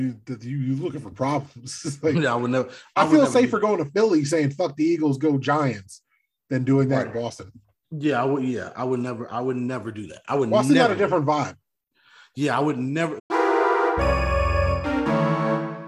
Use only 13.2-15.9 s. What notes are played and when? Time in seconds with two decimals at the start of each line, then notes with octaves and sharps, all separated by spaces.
13.30 E4 F4 G4 G#4 A#4 B4
13.97 C2 F2 C#5 D5 D#7
14.84 C4 D4 A#4
15.06 D#3 E3 A3 E4 C#5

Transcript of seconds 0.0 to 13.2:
You, you, you looking for problems? like, yeah, I would never. I, I feel safer going to Philly saying "fuck the Eagles, go Giants" than doing that right. in Boston. Yeah, I would. Yeah, I would never. I would never do that. I would. Boston never, got a different vibe. Yeah, I would never.